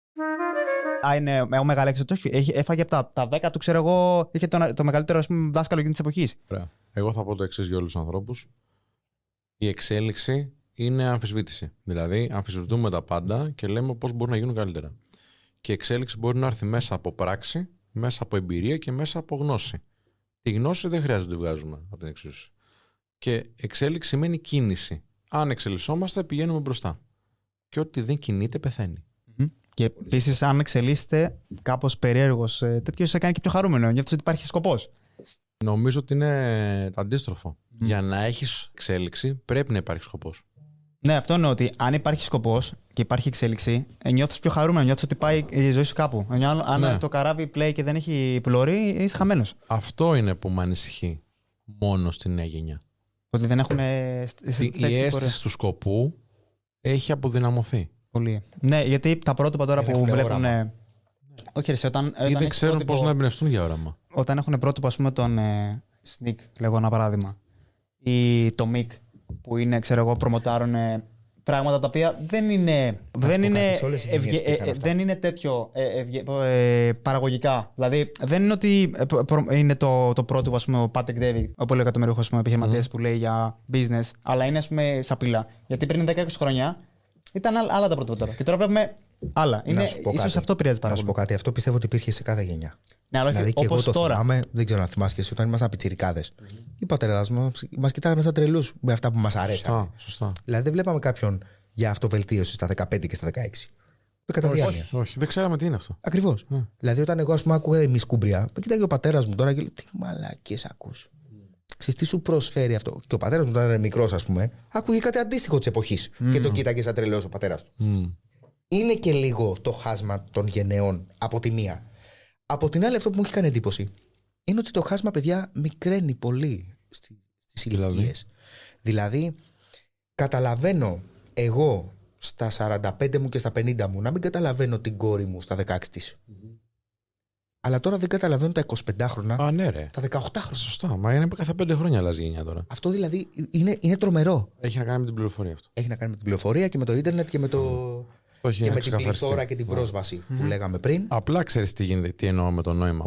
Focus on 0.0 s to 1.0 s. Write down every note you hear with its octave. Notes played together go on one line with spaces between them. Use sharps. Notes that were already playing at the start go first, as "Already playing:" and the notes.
D#4
F4
D5
C#5
D#4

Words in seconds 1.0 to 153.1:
Α, είναι ο Μεγαλέξανδρος. Όχι, έχει- έφαγε από τα, τα 10 του, ξέρω εγώ, είχε το, το μεγαλύτερο ας πούμε, δάσκαλο εκείνης της εποχής. Ωραία. Εγώ θα πω το εξής για όλους τους ανθρώπους. Η εξέλιξη είναι αμφισβήτηση. Δηλαδή, αμφισβητούμε τα πάντα και λέμε πώς μπορούν να γίνουν καλύτερα. Και η εξέλιξη μπορεί να έρθει μέσα από πράξη, μέσα από εμπειρία και μέσα από γνώση. Τη γνώση δεν χρειάζεται να τη βγάζουμε από την εξίσωση. Και εξέλιξη σημαίνει κίνηση. Αν εξελισσόμαστε, πηγαίνουμε μπροστά. Και ό,τι δεν κινείται, πεθαίνει. Και επίσης, αν εξελίσσεται κάπως περίεργος τέτοιο, σε κάνει και πιο χαρούμενο. Νιώθεις ότι υπάρχει σκοπός. Νομίζω ότι είναι αντίστροφο. Για να έχεις εξέλιξη, πρέπει να υπάρχει σκοπός. Ναι, αυτό είναι ότι αν υπάρχει σκοπός και υπάρχει εξέλιξη, νιώθεις πιο χαρούμενο, νιώθεις ότι πάει η ζωή σου κάπου. Αν Ναι. το καράβι πλέει και δεν έχει πλωρή, είσαι χαμένος. Αυτό είναι που με ανησυχεί μόνο στη νέα γενιά. Ότι δεν έχουν. Η αίσθηση του σκοπού έχει αποδυναμωθεί. Πολύ. Ναι, γιατί τα πρότυπα τώρα Δεν που έχουν βλέπουν. όραμα. Όχι, ρε, εσύ, όταν, Ή όταν δεν έχεις ξέρουν πρότυπο- πώς να εμπνευστούν για όραμα. Όταν έχουν πρότυπο, ας πούμε, τον ε, Sneak, λέγω ένα παράδειγμα, ή το Mic, που είναι, ξέρω εγώ, προμοτάρουν ε, πράγματα τα οποία δεν είναι. δεν, πω είναι κάτι, σε όλες τις γενιές ευγε- υπήρχαν ε, ε, αυτά. δεν είναι τέτοιο ε, ευγε- ε, παραγωγικά. Δηλαδή, δεν είναι ότι ε, προ- προ- είναι το, το πρότυπο, ας πούμε, ο Patrick David, ο πολύ εκατομμυρίουχο επιχειρηματίας που λέει για business, αλλά είναι, ας πούμε, σαπίλα. Γιατί πριν 10-20 χρόνια ήταν άλλα, άλλα τα πρότυπα τώρα. Και τώρα βλέπουμε άλλα. Είναι, Να σου πω ίσως κάτι. αυτό επηρεάζει πάρα Να σου πω πολύ. κάτι. Αυτό πιστεύω ότι υπήρχε σε κάθε γενιά. Ναι, αλλά όχι δηλαδή και εγώ όπως το τώρα. θυμάμαι, δεν ξέρω αν θυμάσαι και εσύ, όταν ήμασταν πιτσιρικάδες. Οι πατέρε μα μας κοιτάγανε σαν τρελούς με αυτά που μας αρέσαν. Σωστά, σωστά. Δηλαδή δεν βλέπαμε κάποιον για αυτοβελτίωση στα 15 και στα 16. Το κατά διάνοια. Όχι, δεν ξέραμε τι είναι αυτό. Ακριβώς. Ναι. Δηλαδή, όταν εγώ, ας πούμε, άκουγα εμεί κούμπρια, με κοιτάγει ο πατέρας μου τώρα και λέει: Τι μαλακίες ακούς. Ξέρεις τι σου προσφέρει αυτό. Και ο πατέρας μου, όταν ήταν μικρός, ας πούμε, άκουγε κάτι αντίστοιχο της εποχής. Και το κοίταγε σαν τρελός ο πατέρας του. Μμ. Είναι και λίγο το χάσμα των γενναιών από τη μία. Από την άλλη, αυτό που μου έχει κάνει εντύπωση είναι ότι το χάσμα, παιδιά, μικραίνει πολύ στι Δηλαδή; ηλικίες. Δηλαδή, καταλαβαίνω εγώ στα 45 μου και στα 50 μου να μην καταλαβαίνω την κόρη μου στα 16 της. Αλλά τώρα δεν καταλαβαίνω τα 25 χρόνια, Α, ναι, ρε. τα 18 χρόνια. Σωστά. Μα είναι κάθε πέντε χρόνια αλλάζει η γενιά τώρα. Αυτό δηλαδή είναι, είναι τρομερό. Έχει να κάνει με την πληροφορία αυτό. Έχει να κάνει με την πληροφορία και με το ίντερνετ και με, το... Το έχει και με την ξεκαθαριστεί. πληθώρα και την πρόσβαση που λέγαμε πριν. Απλά ξέρεις τι γίνεται, τι εννοώ με το νόημα.